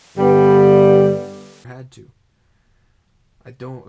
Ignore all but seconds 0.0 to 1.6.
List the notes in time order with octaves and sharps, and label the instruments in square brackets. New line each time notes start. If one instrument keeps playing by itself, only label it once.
[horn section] G2 D3 G3 B3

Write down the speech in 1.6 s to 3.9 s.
had to. I don't